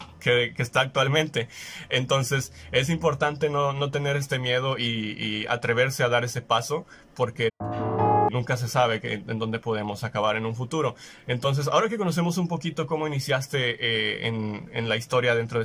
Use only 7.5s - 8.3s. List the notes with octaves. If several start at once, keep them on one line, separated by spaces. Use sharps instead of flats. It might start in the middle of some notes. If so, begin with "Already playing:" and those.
A1
A2 F#3
A1 G#4 G#5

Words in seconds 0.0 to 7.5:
que, está actualmente. Entonces es importante no, no tener este miedo y, atreverse a dar ese paso porque